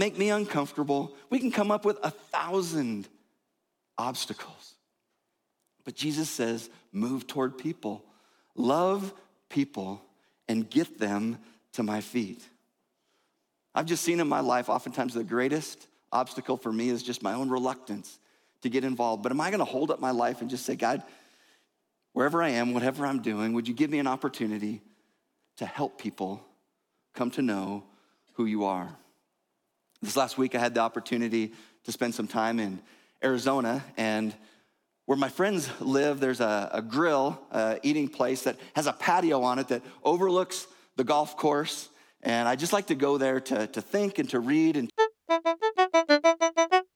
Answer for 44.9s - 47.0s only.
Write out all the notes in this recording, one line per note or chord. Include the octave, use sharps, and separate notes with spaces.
A4
E4
E4
A4
F#4
E4
D4
E4
E4
E4
F#4